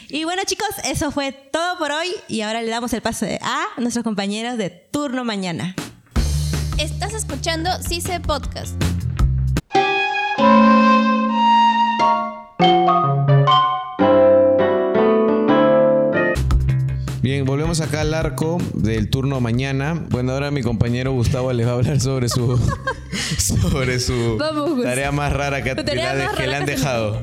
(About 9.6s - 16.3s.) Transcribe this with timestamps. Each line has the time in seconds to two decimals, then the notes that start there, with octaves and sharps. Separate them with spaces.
9.75 G4 G#5
10.38 A3 C#4 C5 B5
11.33 A#5
11.99 D#5 F5 A#5 C#6
12.60 F3 G4 F#5 G7
12.87 F5 C#6 D#6
13.04 C#3
13.28 C#3 D5
13.47 F#5 C6 D6 G7
13.99 G2 C4 E4
14.59 G3 D4 E4 F#4
14.95 A3 B3
15.28 D4
15.48 D3 C4 E4
16.13 F3 D5 D#5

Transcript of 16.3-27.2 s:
Bien, volvemos acá al arco del turno mañana. Bueno, ahora mi compañero Gustavo les va a hablar sobre su sobre su Vamos, tarea más rara que, tarea la- más que le han dejado.